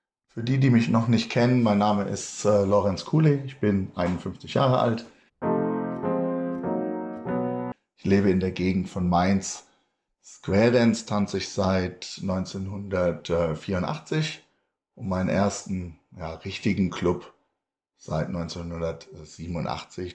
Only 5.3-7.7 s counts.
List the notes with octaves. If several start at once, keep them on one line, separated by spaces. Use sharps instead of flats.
C3 F3 A3 C4 D#4
F3 G#3 C4
F#3 A#3 D#4
B2 F#3 B3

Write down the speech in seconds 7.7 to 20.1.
Ich lebe in der Gegend von Mainz. Square Dance tanze ich seit 1984 und meinen ersten ja, richtigen Club seit 1987.